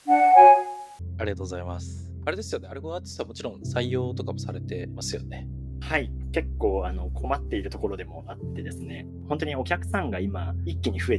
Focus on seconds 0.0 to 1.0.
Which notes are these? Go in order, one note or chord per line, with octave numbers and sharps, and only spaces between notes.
D4 F#5
F#4 C#5 G#5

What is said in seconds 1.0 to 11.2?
ありがとうございます。あれですよね、アルゴアーティストはもちろん採用とかもされてますよね。はい。結構あの困っているところでもあってですね、本当にお客さんが今一気に増え